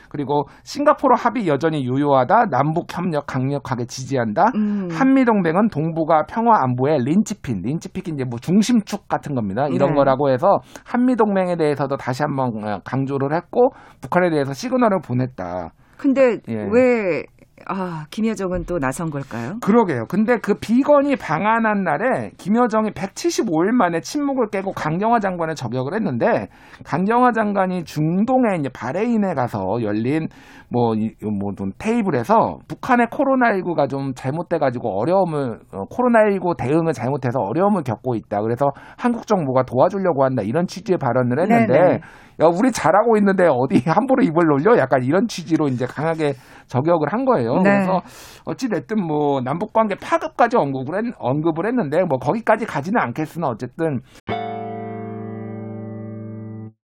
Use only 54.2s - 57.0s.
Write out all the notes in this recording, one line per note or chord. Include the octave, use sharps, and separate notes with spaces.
A2 G3 A4 F5 F#5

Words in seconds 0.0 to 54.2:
그리고 싱가포르 합의 여전히 유효하다. 남북 협력 강력하게 지지한다. 음. 한미 동맹은 동북아 평화 안보의 린치핀, 린치핀이 이제 뭐 중심축 같은 겁니다. 이런 네. 거라고 해서 한미 동맹에 대해서도 다시 한번 어, 강조를 했고 북한에 대해서 시그널을 보냈다. 근데 예. 왜 아, 김여정은 또 나선 걸까요? 그러게요. 근데 그 비건이 방한한 날에 김여정이 175일 만에 침묵을 깨고 강경화 장관을 저격을 했는데 강경화 장관이 중동에 이제 바레인에 가서 열린 뭐, 뭐, 테이블에서 북한의 코로나19가 좀 잘못돼 가지고 어려움을, 어, 코로나19 대응을 잘못해서 어려움을 겪고 있다. 그래서 한국 정부가 도와주려고 한다. 이런 취지의 발언을 했는데, 네네. 야, 우리 잘하고 있는데 어디 함부로 입을 놀려? 약간 이런 취지로 이제 강하게 저격을 한 거예요. 네. 그래서 어찌됐든 뭐 남북관계 파급까지 언급을, 했, 언급을 했는데 뭐 거기까지 가지는 않겠으나 어쨌든